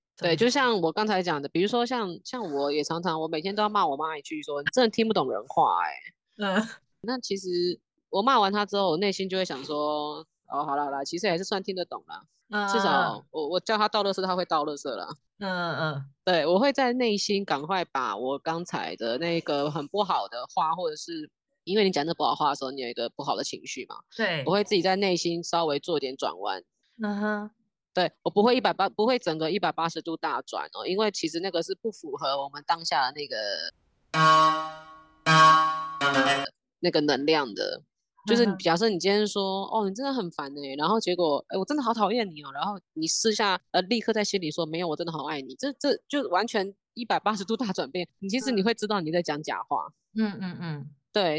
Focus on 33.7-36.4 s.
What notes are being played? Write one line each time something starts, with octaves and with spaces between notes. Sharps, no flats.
D#3
D#3
C#3
C3
C#3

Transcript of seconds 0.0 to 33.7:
对，就像我刚才讲的，比如说像像我也常常，我每天都要骂我妈一句说，说你真的听不懂人话、欸，哎。嗯，那其实我骂完他之后，我内心就会想说，哦，好了好了，其实还是算听得懂啦。嗯，至少我我叫他倒垃圾，他会倒垃圾了。嗯嗯，对，我会在内心赶快把我刚才的那个很不好的话，或者是因为你讲那不好话的时候，你有一个不好的情绪嘛？对，我会自己在内心稍微做点转弯。嗯哼，对，我不会一百八，不会整个一百八十度大转哦，因为其实那个是不符合我们当下的那个